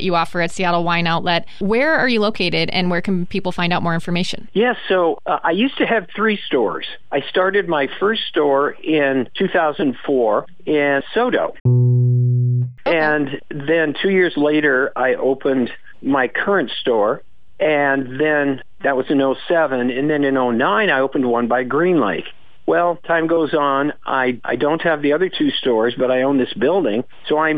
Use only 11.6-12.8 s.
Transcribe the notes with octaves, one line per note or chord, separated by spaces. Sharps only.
B2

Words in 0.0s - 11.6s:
you offer at Seattle Wine Outlet. Where are you located, and where can people find out more information? Yes, so uh, I used to have three stores. I started my first store in 2004 in SoDo.